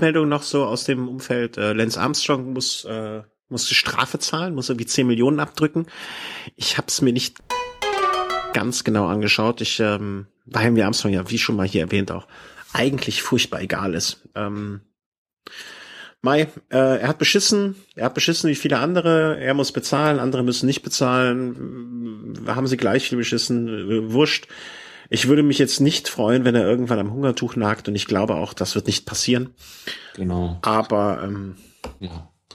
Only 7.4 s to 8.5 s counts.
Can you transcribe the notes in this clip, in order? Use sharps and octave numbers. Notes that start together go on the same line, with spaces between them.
B4
G#4 C5
G4
D5
F#4
D#5
E5